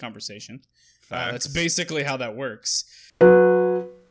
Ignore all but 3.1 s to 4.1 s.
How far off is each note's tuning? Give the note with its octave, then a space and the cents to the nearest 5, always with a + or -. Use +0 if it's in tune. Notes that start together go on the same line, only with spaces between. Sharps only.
F#3 -20 B4 +0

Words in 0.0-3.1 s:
conversation. Uh, that's basically how that works.